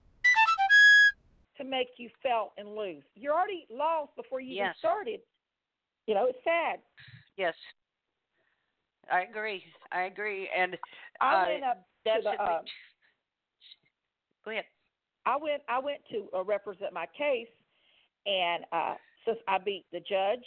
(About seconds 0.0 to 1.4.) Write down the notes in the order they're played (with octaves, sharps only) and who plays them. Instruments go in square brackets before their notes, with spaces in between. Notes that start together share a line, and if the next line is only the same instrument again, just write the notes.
[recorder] B6
A5
E6
G5
G#6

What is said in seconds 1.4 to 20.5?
to make you fail and lose. You're already lost before you even started. You know, it's sad. yes, I agree. I agree, and I uh, went up to the, the uh. Go ahead. I went I went to uh, represent my case, and uh, since I beat the judge